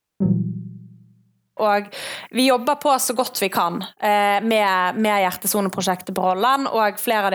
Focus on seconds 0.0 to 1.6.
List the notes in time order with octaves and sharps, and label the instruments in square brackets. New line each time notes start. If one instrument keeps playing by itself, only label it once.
[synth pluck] A#2 E3 F#3 G3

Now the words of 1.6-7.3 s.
Og vi jobber på så godt vi kan med, med Hjertesoneprosjektet på Rolland og flere av